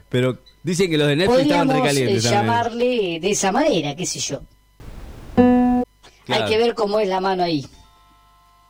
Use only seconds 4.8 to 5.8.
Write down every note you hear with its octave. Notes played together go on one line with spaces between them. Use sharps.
B3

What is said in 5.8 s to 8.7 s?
Claro. Hay que ver cómo es la mano ahí.